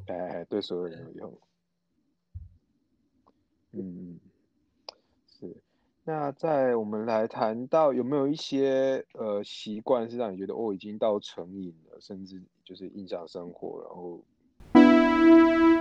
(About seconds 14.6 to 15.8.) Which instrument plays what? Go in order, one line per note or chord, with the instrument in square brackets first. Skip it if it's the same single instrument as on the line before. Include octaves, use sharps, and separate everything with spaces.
[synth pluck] B3 D4 [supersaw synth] E4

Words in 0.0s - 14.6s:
哎，对所有人有用。嗯，是那在我们来谈到有没有一些呃习惯是让你觉得哦已经到成瘾了，甚至就是影响生活，然后